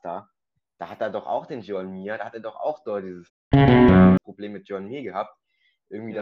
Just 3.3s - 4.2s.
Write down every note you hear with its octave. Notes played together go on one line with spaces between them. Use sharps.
C#3
B2
F#2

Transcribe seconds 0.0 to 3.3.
da? da hat er doch auch den John Mir, da hat er doch auch dort dieses